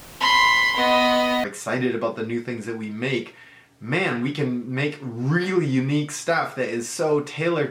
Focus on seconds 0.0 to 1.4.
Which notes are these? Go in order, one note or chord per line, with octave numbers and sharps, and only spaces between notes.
B5 C6
B3 D#5